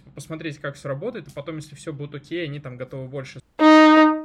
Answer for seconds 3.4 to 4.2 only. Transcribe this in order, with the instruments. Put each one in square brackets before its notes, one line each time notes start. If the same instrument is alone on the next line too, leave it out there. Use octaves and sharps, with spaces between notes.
[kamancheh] D#4